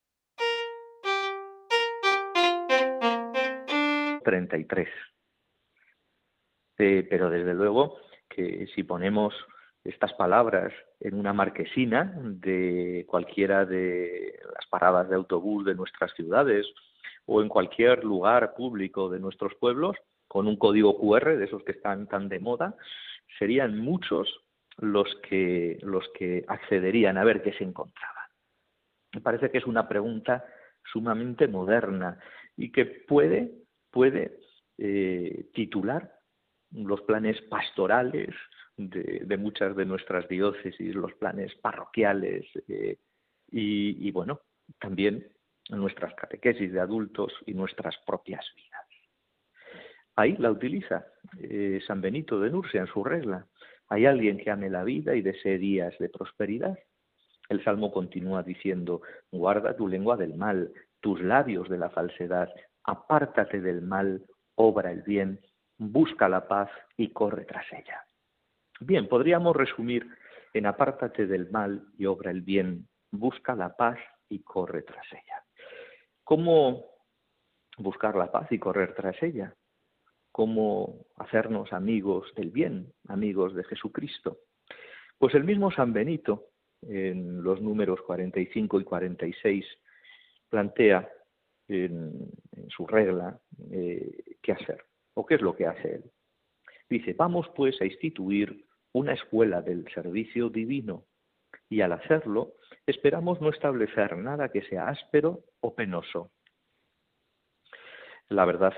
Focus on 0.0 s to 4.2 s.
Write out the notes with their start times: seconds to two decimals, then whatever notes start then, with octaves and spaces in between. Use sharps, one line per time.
0.38 A#4
1.04 G4
1.70 A#4
2.03 G4
2.35 F4
2.69 C4
3.01 A#3
3.34 C4
3.67 D4